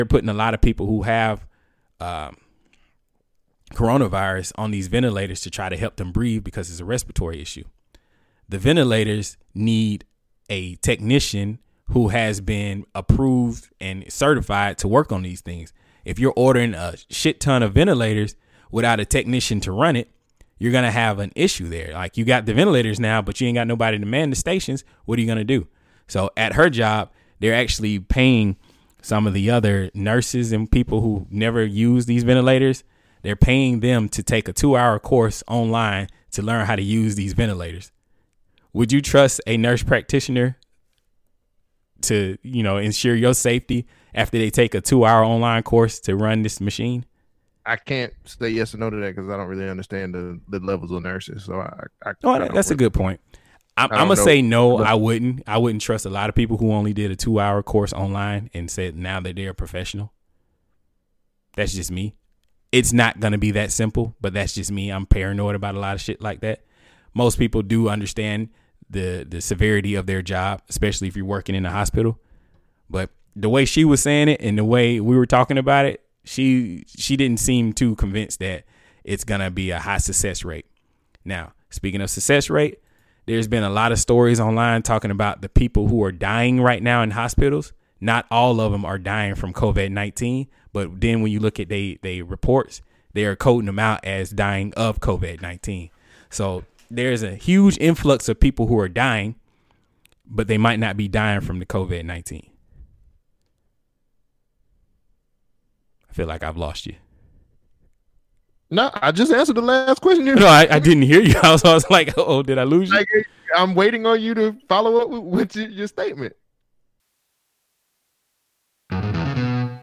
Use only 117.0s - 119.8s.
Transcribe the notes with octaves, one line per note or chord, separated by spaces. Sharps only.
F#2
G#2
E2
C#3
B2